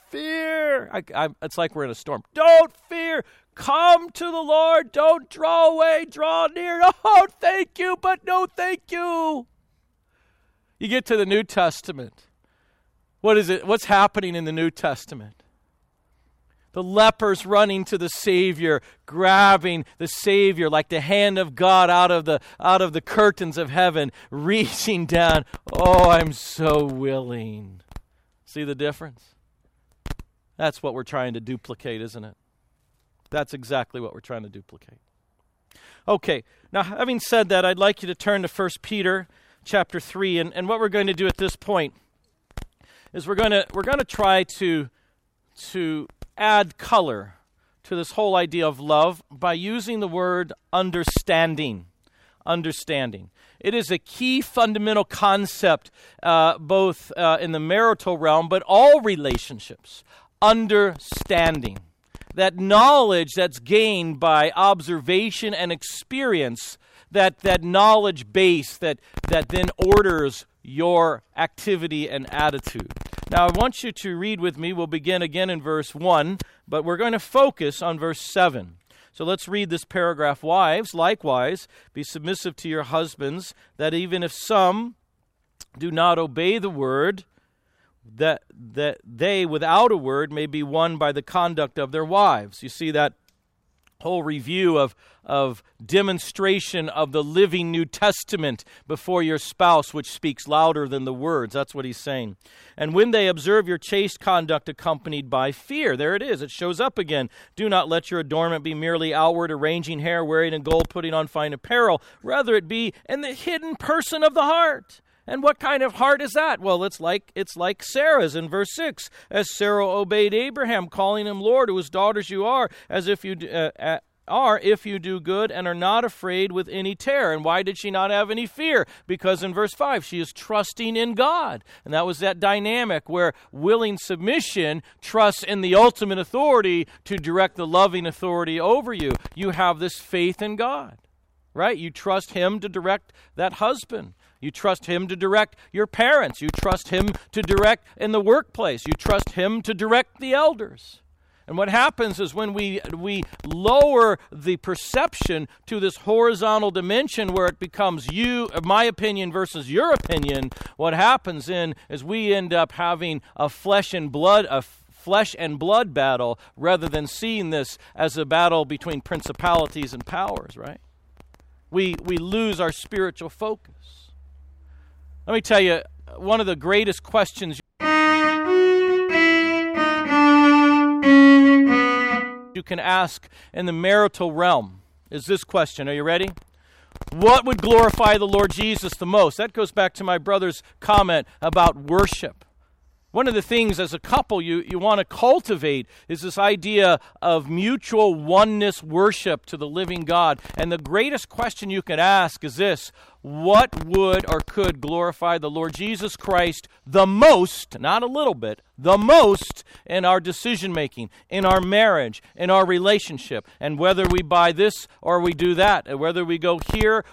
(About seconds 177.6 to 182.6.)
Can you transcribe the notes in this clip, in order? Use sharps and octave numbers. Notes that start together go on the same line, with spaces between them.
D#4
F#4
E4
D#4
D4
C#4
B3